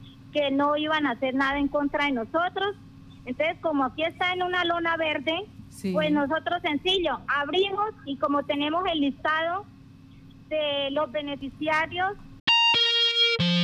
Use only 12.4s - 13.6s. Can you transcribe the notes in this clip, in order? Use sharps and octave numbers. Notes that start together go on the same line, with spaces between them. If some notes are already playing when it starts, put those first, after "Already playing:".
A#5
A#4
F3